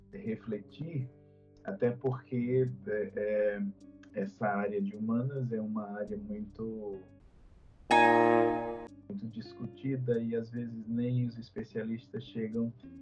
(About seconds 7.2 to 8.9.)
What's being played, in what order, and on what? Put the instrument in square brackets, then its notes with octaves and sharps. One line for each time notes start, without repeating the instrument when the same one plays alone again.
[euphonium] A#2 [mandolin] D#4 G#5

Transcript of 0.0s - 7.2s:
refletir, até porque é, é, essa área de humanas é uma área muito